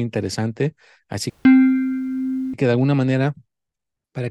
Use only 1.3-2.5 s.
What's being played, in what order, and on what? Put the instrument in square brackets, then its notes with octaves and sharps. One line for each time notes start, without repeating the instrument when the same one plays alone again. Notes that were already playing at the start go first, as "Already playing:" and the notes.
[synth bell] C4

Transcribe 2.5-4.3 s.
que de alguna manera para